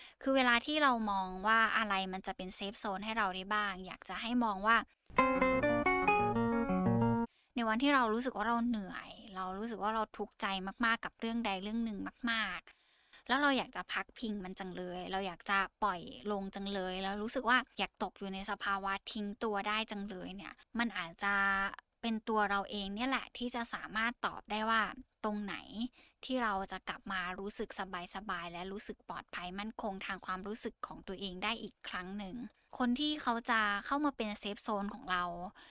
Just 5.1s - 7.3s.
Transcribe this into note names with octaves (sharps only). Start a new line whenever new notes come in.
C4 C#4 C5
F#3
C4 C5
A#2
D4 D5
A#3
C#4 F#4 F#5
F#3
G#4 G#5
A#2
A#3
C#4
F#3
A#2
A#3